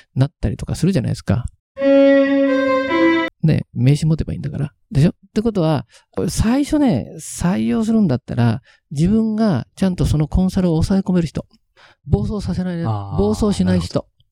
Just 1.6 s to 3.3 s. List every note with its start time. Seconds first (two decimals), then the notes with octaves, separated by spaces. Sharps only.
1.79 C#4
2.48 C5
2.89 E4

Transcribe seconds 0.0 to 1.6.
なったりとかするじゃないですか。